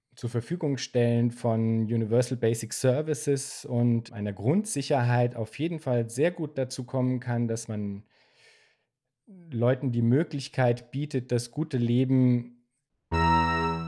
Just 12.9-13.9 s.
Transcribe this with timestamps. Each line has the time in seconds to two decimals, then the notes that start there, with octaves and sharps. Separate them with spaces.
13.11 E2 A#5 E6